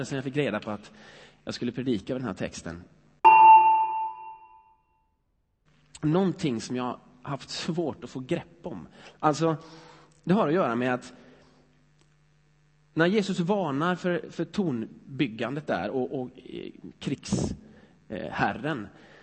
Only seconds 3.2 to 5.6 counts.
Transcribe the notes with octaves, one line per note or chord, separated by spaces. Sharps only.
A5 B5